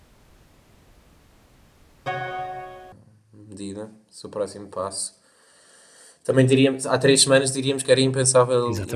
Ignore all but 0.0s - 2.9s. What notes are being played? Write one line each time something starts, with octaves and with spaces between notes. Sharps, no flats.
F#4 C#5 D#5